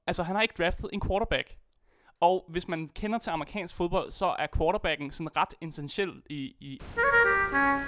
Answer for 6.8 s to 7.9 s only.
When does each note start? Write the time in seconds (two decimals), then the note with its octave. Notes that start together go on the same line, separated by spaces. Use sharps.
6.97 A#4
7.04 C#5
7.12 A#4
7.25 G4
7.53 C#4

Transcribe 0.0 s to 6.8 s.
Altså, han har ikke draftet en quarterback. Og hvis man kender til amerikansk fodbold, så er quarterbacken sådan ret essentiel i, i